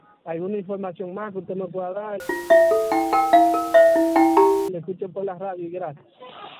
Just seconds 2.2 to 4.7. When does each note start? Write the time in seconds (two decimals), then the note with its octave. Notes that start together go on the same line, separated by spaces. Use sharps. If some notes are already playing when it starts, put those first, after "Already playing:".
Already playing: C5
2.29 F4
2.50 F4 E5
2.71 A4
2.92 E4 G5
3.13 A#4 G5
3.33 E4 F5
3.54 A#4
3.74 C5 E5
3.96 E4
4.16 E4 G5
4.37 G4 A#5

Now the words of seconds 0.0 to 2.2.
¿Alguna información más que usted me pueda dar?